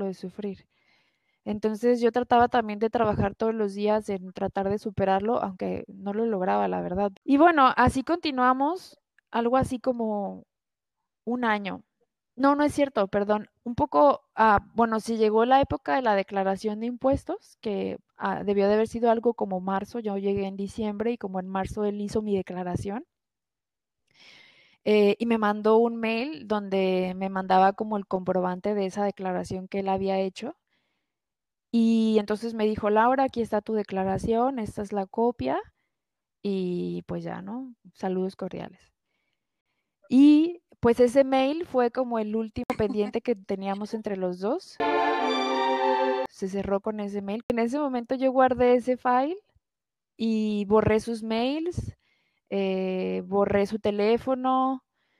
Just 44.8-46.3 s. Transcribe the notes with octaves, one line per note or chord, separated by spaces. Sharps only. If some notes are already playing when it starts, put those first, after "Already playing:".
Already playing: D4 F4 A4
G5
C4 G4 D6
A#5
A5